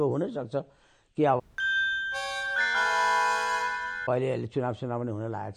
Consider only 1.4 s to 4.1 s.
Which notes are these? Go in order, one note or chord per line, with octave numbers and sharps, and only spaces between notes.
G6 G7
C#5 G5
A#3 F#6 A6 C7
A3 B4 G#5 F6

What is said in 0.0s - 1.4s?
हुनसक्छ कि अब